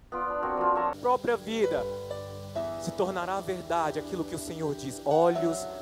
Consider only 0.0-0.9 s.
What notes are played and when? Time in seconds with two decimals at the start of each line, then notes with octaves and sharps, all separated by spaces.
0.12 B3 F4 D5
0.30 D4
0.42 A#3 C4 F#4
0.57 F3 F4
0.75 C#5 E5 A5 A#5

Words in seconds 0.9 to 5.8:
própria vida, se tornará verdade aquilo que o Senhor diz: olhos